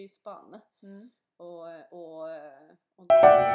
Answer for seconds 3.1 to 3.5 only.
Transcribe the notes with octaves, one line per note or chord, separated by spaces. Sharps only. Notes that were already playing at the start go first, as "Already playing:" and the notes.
Already playing: E5 G5
D5 F#5